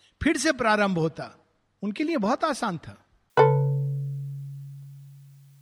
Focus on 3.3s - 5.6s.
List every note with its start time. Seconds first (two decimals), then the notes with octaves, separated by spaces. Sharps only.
3.37 C#3 A4 B4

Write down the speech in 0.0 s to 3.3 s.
फिर से प्रारंभ होता। उनके लिए बहुत आसान था।